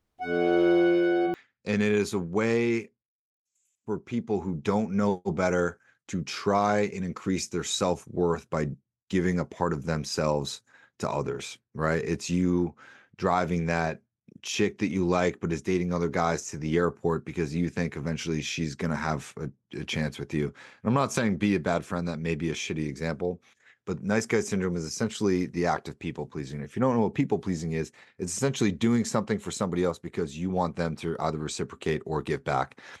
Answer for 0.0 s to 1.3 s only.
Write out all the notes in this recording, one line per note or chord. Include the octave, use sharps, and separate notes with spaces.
F2 F#5